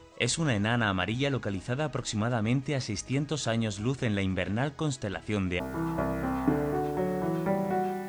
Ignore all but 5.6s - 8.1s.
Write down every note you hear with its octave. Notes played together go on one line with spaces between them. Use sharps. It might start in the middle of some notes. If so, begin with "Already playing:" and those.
Already playing: C2
E3
C2
C4
D3
F#4
F#3
E3
G3
F#4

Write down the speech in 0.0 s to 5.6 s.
es una enana amarilla localizada aproximadamente a 600 años luz en la invernal constelación de